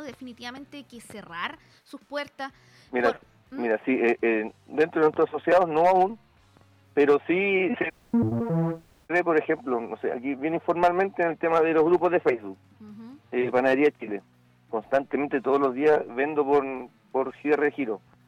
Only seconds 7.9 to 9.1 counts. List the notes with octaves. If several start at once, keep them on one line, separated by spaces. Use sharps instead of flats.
A#3
A2
A#2
A#3
E3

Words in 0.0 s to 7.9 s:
definitivamente que cerrar sus puertas? Mira, ¿Mm? mira sí, eh, eh, dentro de nuestros asociados no aún, pero sí se